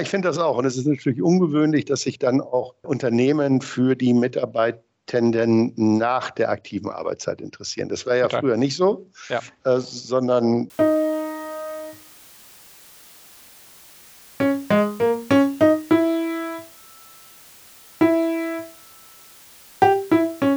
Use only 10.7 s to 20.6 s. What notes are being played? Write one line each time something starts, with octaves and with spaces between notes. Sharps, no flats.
D#4
C#4
G#3
A#3
C#4
D#4
E4
E4
G4
E4
C#4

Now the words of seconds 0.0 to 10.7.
ich finde das auch. Und es ist natürlich ungewöhnlich, dass sich dann auch Unternehmen für die Mitarbeit Tenden nach der aktiven Arbeitszeit interessieren. Das war ja okay. früher nicht so, ja. äh, sondern